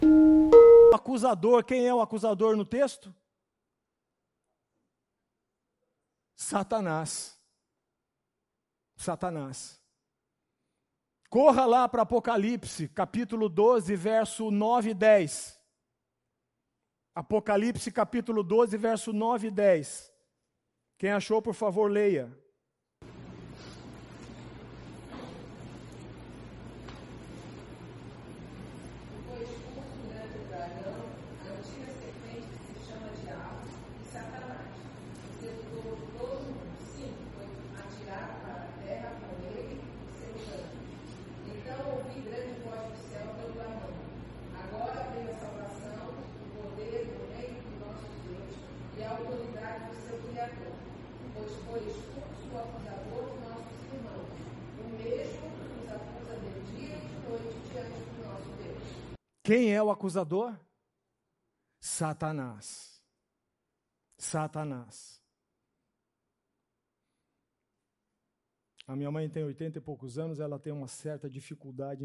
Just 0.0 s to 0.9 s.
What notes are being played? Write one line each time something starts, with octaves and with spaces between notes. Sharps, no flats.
D#4
A#4